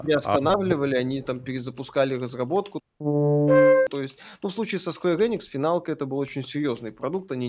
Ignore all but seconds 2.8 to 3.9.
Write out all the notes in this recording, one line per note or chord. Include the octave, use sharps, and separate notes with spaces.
D3
C5